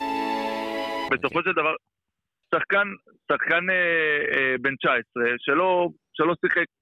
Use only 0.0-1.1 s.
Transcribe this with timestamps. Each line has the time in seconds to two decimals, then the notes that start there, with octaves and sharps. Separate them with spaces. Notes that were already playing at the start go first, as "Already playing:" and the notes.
Already playing: A3 C#4 E4 G#4 A5
0.65 B5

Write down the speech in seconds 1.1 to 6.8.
שבסופו. של דבר, שחקן, שחקן אה, אה, בן 19, שלא, שלא שיחק,